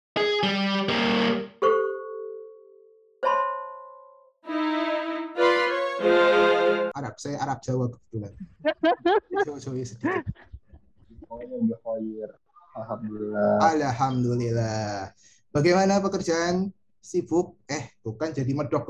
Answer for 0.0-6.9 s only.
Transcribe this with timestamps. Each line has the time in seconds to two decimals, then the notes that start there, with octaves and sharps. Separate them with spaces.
0.17 G#4
0.43 G3
0.89 G3 A#3
1.62 G4 A4 C5 C#6
3.23 C5 C#5 E5 A5 B5 C6
4.48 D#4 E4
5.36 F4 B4 D5 B5 C6
5.69 C#5
6.02 F3 G#3 F4 C5 F5